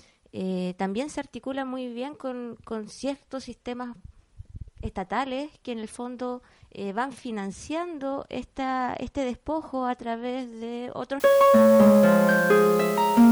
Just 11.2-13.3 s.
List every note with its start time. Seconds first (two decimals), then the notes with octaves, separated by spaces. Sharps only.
11.24 C#5
11.41 C#6
11.54 A3
11.79 G#3
12.03 F3
12.29 G6
12.50 G#4
12.79 E5
12.97 A#5
13.17 A#3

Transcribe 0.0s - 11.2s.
eh, también se articula muy bien con, con ciertos sistemas estatales que en el fondo eh, van financiando esta, este despojo a través de otros